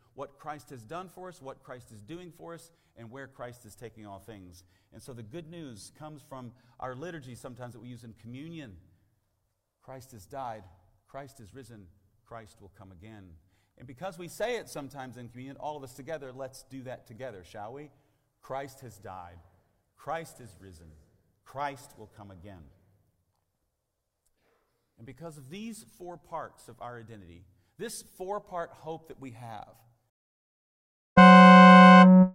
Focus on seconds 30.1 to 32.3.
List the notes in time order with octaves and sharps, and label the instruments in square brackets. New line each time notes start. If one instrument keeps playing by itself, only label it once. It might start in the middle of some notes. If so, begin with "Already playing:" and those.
[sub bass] F#3 [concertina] C5 F#5